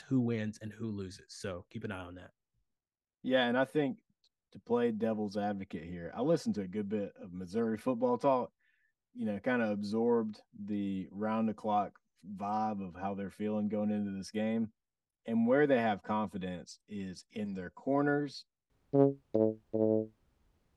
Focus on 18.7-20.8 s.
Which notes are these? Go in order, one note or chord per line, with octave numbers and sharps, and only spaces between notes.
C#3
A2
A2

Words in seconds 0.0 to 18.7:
who wins and who loses. So keep an eye on that. Yeah, and I think to play devil's advocate here, I listened to a good bit of Missouri football talk, you know, kind of absorbed the round the clock vibe of how they're feeling going into this game. And where they have confidence is in their corners